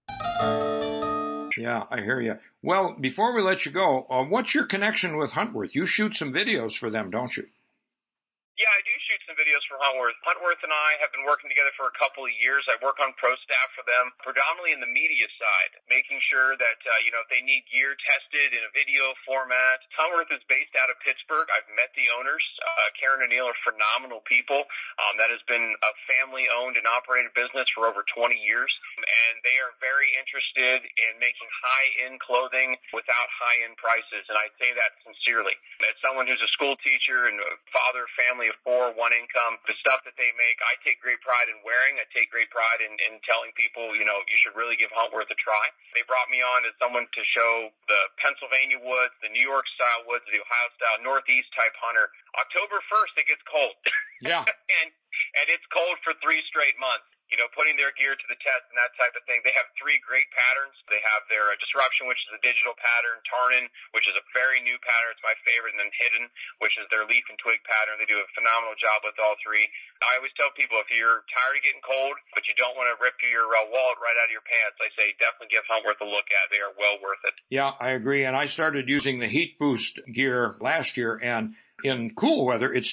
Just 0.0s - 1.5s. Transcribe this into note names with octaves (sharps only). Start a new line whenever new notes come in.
G5
D#5
F5
F5
D3 A3 D#5
D#5
D5
D#5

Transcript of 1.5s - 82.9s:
Yeah, I hear you. Well, before we let you go, uh, what's your connection with Huntworth? You shoot some videos for them, don't you? Yeah, I do shoot some videos for Huntworth. Huntworth and I have been working together for a couple of years. I work on pro staff for them, predominantly in the media side, making sure that, uh, you know, if they need gear tested in a video format. Huntworth is based out of Pittsburgh. I've met the owners. Uh, Karen and Neil are phenomenal people. Um, that has been a family owned and operated business for over 20 years. And they are very interested in making high end clothing without high end prices. And I say that sincerely. As someone who's a school teacher and a father, family, family of four, one income. The stuff that they make, I take great pride in wearing. I take great pride in, in telling people, you know, you should really give Huntworth a try. They brought me on as someone to show the Pennsylvania woods, the New York style woods, the Ohio style, Northeast type hunter. October 1st, it gets cold. Yeah. and, and it's cold for three straight months you know, putting their gear to the test and that type of thing. They have three great patterns. They have their uh, Disruption, which is a digital pattern, Tarnen, which is a very new pattern. It's my favorite, and then Hidden, which is their leaf and twig pattern. They do a phenomenal job with all three. I always tell people if you're tired of getting cold, but you don't want to rip your uh, wallet right out of your pants, I say definitely give Huntworth a look at. They are well worth it. Yeah, I agree. And I started using the Heat Boost gear last year, and in cool weather, it's